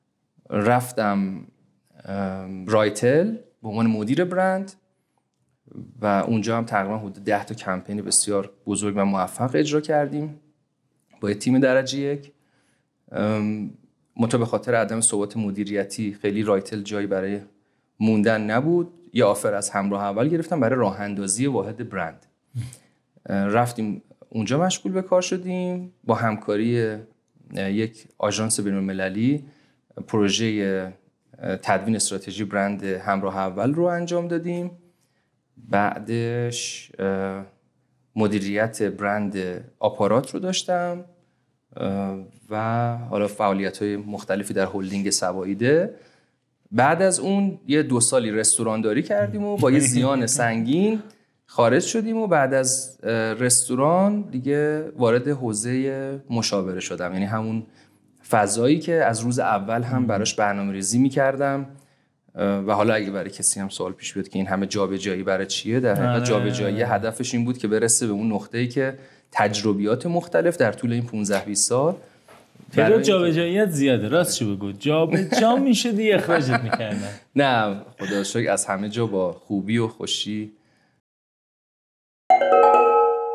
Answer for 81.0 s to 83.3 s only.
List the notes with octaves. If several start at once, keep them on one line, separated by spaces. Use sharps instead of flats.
F#5
C#5
A#4
G#5
A#4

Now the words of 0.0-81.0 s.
رفتم رایتل به عنوان مدیر برند و اونجا هم تقریبا حدود 10 تا کمپین بسیار بزرگ و موفق اجرا کردیم. با تیم درجه یک. منتها به خاطر عدم ثبات مدیریتی خیلی رایتل جایی برای موندن نبود. یه آفر از همراه اول گرفتم برای راه اندازی واحد برند. رفتیم اونجا مشغول به کار شدیم با همکاری یک آژانس بین المللی پروژه تدوین استراتژی برند همراه اول رو انجام دادیم. بعدش مدیریت برند آپارات رو داشتم و حالا فعالیت های مختلفی در هلدینگ سوایده. بعد از اون یه دو سالی رستورانداری کردیم و با یه زیان سنگین خارج شدیم و بعد از رستوران دیگه وارد حوزه مشاوره شدم. یعنی همون فضایی که از روز اول هم براش برنامه ریزی می کردم و حالا اگه برای کسی هم سوال پیش بیاد که این همه جابجایی برای چیه در حقیقت آره. جابجایی هدفش این بود که برسه به اون نقطه‌ای که تجربیات مختلف در طول این 15 20 سال تعداد جابجاییت زیاده. راست چی بگو؟ جابجا میشه دیگه اخراجت می‌کردن. نه خدا شکر از همه جا با خوبی و خوشی